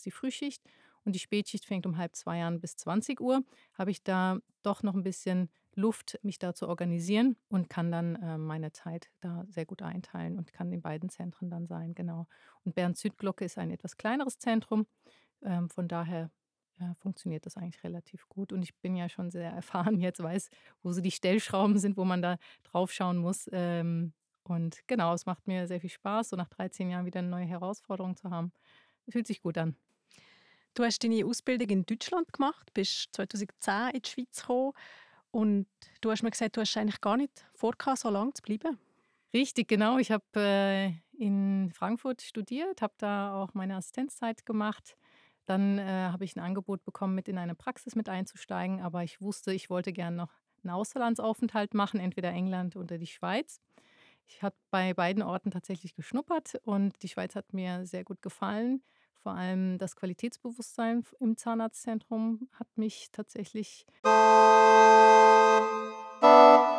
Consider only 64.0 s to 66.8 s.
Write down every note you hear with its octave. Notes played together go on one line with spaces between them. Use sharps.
A3 C5 D#6
B3 D4 E5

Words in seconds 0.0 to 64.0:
die Frühschicht, und die Spätschicht fängt um halb zwei an bis 20 Uhr, habe ich da doch noch ein bisschen Luft, mich da zu organisieren und kann dann äh, meine Zeit da sehr gut einteilen und kann in beiden Zentren dann sein, genau. Und Bernd Südglocke ist ein etwas kleineres Zentrum, ähm, von daher ja, funktioniert das eigentlich relativ gut. Und ich bin ja schon sehr erfahren jetzt, weiß, wo so die Stellschrauben sind, wo man da drauf schauen muss. Ähm, und genau, es macht mir sehr viel Spaß, so nach 13 Jahren wieder eine neue Herausforderung zu haben. Fühlt sich gut an. Du hast deine Ausbildung in Deutschland gemacht, bist 2010 in die Schweiz gekommen und du hast mir gesagt, du hast eigentlich gar nicht vor, so lange zu bleiben. Richtig, genau. Ich habe äh, in Frankfurt studiert, habe da auch meine Assistenzzeit gemacht. Dann äh, habe ich ein Angebot bekommen, mit in eine Praxis mit einzusteigen, aber ich wusste, ich wollte gerne noch einen Auslandsaufenthalt machen, entweder England oder die Schweiz. Ich habe bei beiden Orten tatsächlich geschnuppert und die Schweiz hat mir sehr gut gefallen. Vor allem das Qualitätsbewusstsein im Zahnarztzentrum hat mich tatsächlich